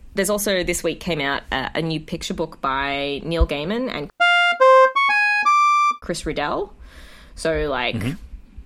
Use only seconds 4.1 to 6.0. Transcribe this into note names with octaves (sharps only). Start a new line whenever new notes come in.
F5
C5
C#6
G#5
D6